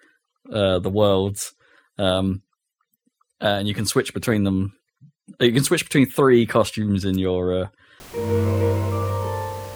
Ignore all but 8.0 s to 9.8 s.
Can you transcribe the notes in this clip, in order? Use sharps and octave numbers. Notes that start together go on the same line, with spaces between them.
G2 E3 A3 A#4
A#4
C5
A#4
C5
D5
A#4
A4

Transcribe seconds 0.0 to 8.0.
uh, the worlds, um, and you can switch between them. You can switch between three costumes in your uh,